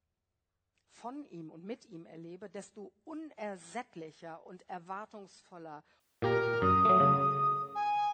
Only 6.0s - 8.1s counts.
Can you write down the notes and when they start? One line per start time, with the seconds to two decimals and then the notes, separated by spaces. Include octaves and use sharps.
6.22 A#2 G4 A#4 A#5
6.62 F#2 D#6
6.85 F#3 A3
7.00 C#3
7.75 G#5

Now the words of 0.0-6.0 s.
von ihm und mit ihm erlebe, desto unersättlicher und erwartungsvoller,